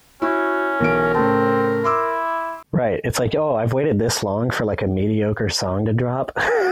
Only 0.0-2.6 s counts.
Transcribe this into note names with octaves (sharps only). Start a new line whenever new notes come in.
C#4 E4 F#4
B1 E3 A#4 D7
A2 C#3 C4 A5
E4 C6 D6 E6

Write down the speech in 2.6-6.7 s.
Right. It's like, oh, I've waited this long for like a mediocre song to drop.